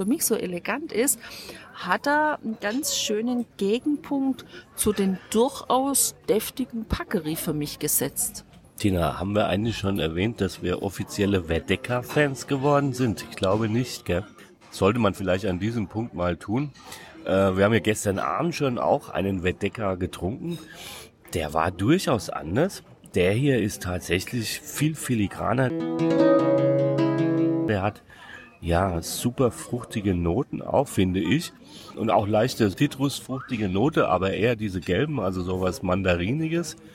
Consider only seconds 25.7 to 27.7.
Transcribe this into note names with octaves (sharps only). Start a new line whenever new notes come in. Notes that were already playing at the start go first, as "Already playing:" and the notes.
Already playing: E3
B3
E3
C#4
E3 D#4
C#3
C#3
G#3
G#3 E4
E3
E3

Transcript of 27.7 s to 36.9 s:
Der hat ja super fruchtige Noten auch, finde ich. Und auch leichte zitrusfruchtige Note, aber eher diese gelben, also sowas Mandariniges.